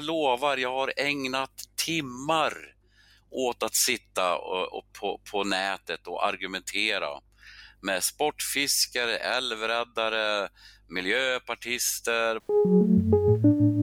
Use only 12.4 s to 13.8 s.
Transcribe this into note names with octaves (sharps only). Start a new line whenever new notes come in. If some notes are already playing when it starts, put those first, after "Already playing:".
G#4
F#3
A3
F#2
G#4
A2
D4
A2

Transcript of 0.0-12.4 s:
lovar, jag har ägnat timmar åt att sitta och, och på, på nätet och argumentera med sportfiskare, älvräddare, miljöpartister,